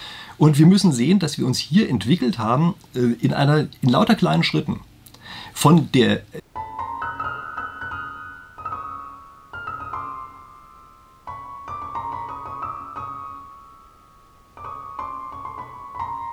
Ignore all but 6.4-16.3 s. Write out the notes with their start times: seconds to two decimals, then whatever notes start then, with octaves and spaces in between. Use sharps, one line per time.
6.56 A5 B5
6.79 A#5 C6
7.02 E6 F#6
7.20 E6
7.24 D#6 F6
7.57 E6 F#6
7.81 F#6
7.91 D#6 F6
8.58 D#6
8.65 E6
8.72 C#6 D#6
9.53 F6
9.67 E6
9.80 D#6
9.93 C6 D6
11.27 B5 C#6
11.68 D6
11.82 C#6
11.95 A#5 C6
12.12 B5 C#6
12.29 C#6 D#6
12.46 C#6 D#6
12.62 D6 E6
12.96 C#6 D#6
14.57 D6
14.65 C#6 D#6
14.99 C6 D6
15.32 C#6
15.45 C6
15.58 B5 C#6
15.95 B5
15.99 A#5 C6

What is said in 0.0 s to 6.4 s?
Und wir müssen sehen, dass wir uns hier entwickelt haben äh, in, einer, in lauter kleinen Schritten von der,